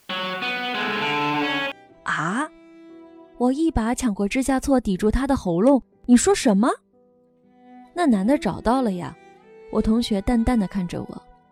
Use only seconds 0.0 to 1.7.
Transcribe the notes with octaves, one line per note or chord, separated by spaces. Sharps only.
F#3
B3
G#3 A3
D3
C#4